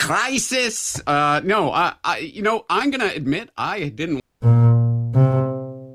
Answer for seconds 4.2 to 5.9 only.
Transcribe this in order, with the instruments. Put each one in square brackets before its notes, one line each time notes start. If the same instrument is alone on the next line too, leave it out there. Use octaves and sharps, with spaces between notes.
[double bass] A#2
C3